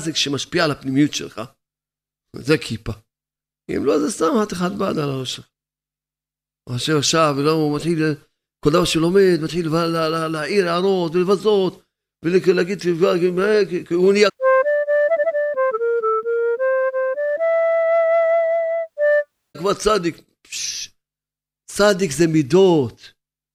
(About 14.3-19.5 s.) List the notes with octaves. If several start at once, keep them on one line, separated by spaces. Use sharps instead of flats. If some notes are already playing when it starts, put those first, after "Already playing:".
C5
D5
D5
E5
D5
E5
D5
C5
A4
A#4
A4
A#4
C5
C5
D5
E5
D5